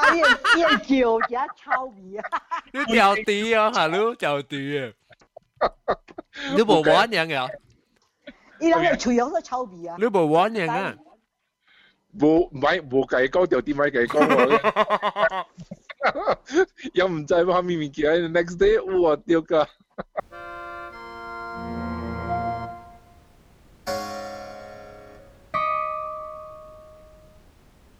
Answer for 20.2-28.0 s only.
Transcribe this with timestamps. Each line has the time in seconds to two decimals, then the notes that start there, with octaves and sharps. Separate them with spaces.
20.32 F4 C5 D5
20.92 A#3 F4 C6
21.53 E2 A#2 F3
22.28 F5
23.87 G#2 C#4 F5 F#5
25.54 D#5 C#6 D6 B6